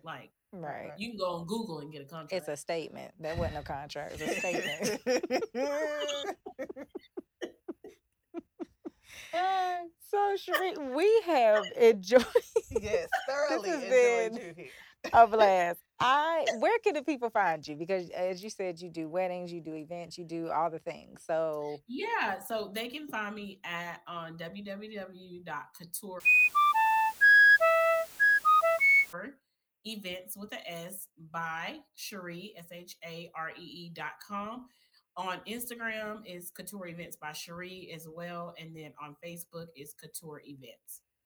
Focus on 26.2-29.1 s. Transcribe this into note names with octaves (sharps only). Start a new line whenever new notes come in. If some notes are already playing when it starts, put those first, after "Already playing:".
D#7
D6
A5
G#6
E5
G#6
D#6
E5
C#7